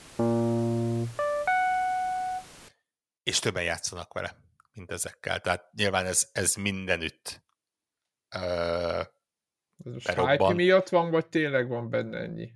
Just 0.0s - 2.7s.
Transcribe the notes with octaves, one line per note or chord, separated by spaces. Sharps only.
A#2
D5
F#5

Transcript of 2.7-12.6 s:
és többen játszanak vele, mint ezekkel. Tehát nyilván ez, ez mindenütt Ez most hype miatt van, vagy tényleg van benne ennyi?